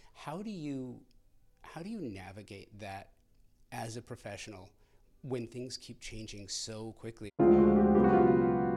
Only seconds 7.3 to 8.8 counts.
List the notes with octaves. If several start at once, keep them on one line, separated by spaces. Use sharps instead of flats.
D2 D3 F3 G#3 C4 F4
F#4
G4
C#3 F#3 B3 G4
F#4
F4